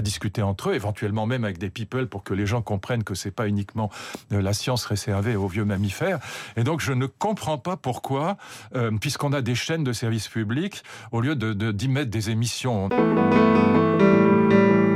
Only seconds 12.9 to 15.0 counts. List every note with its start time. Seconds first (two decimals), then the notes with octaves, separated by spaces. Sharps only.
12.91 B3
12.98 E3 A3
13.12 A3
13.17 G2 B3
13.32 B3
13.36 G2 A3
13.55 G2 B3
13.74 E3 A3
13.94 E3
13.99 G3
14.13 A2
14.25 G3
14.32 A2
14.50 A2 G3
14.70 E3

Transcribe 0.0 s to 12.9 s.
discuter entre eux, éventuellement même avec des people pour que les gens comprennent que c'est pas uniquement euh, la science réservée aux vieux mammifères. Et donc je ne comprends pas pourquoi, euh, puisqu'on a des chaînes de services publics, au lieu de d'y mettre des émissions